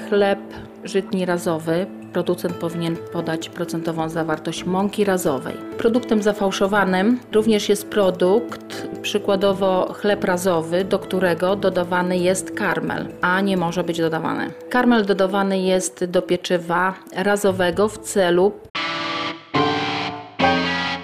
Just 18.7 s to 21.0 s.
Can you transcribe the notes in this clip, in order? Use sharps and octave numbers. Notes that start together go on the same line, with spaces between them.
D3 E3
A1 F#2 D3 G5 C6
F2 D#3 D#4 C#5 G5
B3 C#4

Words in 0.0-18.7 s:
Chleb żytni razowy, producent powinien podać procentową zawartość mąki razowej. Produktem zafałszowanym również jest produkt, przykładowo chleb razowy, do którego dodawany jest karmel, a nie może być dodawany. Karmel dodawany jest do pieczywa razowego w celu